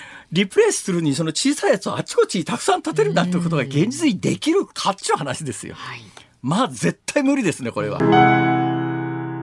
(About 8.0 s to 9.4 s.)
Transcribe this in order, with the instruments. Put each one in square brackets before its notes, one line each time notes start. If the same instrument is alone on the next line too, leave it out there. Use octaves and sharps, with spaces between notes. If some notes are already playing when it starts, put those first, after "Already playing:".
Already playing: [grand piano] C3 E3 G#3
F#5